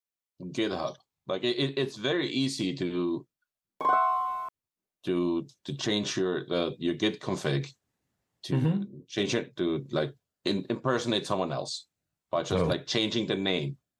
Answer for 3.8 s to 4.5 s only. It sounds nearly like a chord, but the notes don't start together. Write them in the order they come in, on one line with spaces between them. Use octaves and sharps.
C#6 C6 F#5 E5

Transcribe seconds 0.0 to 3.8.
GitHub. Like, it, it's very easy to